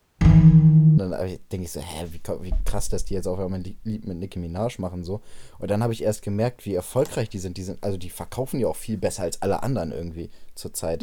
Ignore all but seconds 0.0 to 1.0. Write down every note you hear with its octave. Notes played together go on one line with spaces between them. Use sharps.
D#3 E3